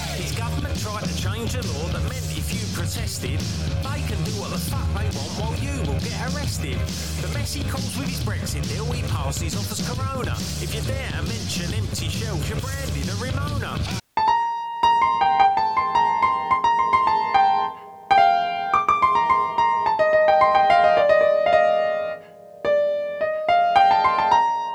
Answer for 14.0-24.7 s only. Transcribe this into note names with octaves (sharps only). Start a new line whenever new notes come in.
A5
A#5
A#5
C6
G5
G5
A5
C6
A#5
C6
C6
A#5
C6
C6
A5
G5
G5
F5
D6
D6
C6
A#5
C6
A#5
A5
D#5
D#5
G5
C6
G5
F5
D#5
D5
D#5
D5
F5
D#5
D5
D#5
F5
G5
A5
C6
A5
A#5